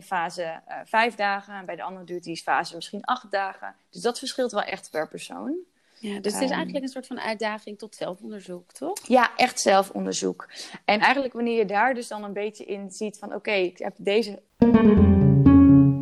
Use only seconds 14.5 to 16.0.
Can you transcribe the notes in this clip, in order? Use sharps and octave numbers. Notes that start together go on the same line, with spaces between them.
A#3
A3
G#3
F2 G3
C#3
F2 C#4
C#3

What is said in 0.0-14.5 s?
fase uh, vijf dagen en bij de andere duurt die fase misschien acht dagen. Dus dat verschilt wel echt per persoon. Ja, dus het is eigenlijk een soort van uitdaging tot zelfonderzoek, toch? Ja, echt zelfonderzoek. En eigenlijk wanneer je daar dus dan een beetje in ziet van... oké, ik heb deze...